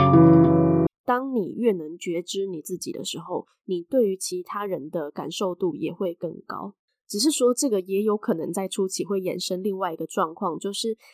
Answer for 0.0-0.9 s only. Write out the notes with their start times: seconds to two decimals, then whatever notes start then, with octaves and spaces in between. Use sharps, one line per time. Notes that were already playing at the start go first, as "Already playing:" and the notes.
Already playing: F#2 C#3 F#3 D6
0.13 E3
0.44 E3